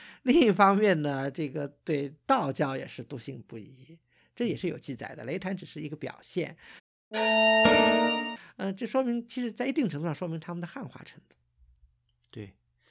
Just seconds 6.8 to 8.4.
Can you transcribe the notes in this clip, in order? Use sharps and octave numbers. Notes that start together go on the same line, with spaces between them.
A3 A#5
A#3 D4 D#4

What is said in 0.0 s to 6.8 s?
另一方面呢，这个对道教也是笃信不疑。这也是有记载的，雷坛只是一个表现，